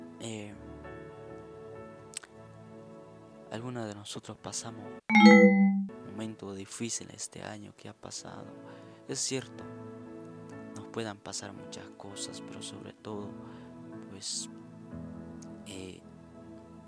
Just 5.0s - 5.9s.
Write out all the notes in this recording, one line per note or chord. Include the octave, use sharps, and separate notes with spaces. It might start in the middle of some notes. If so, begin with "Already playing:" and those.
A3
G#3
E4
B4
G3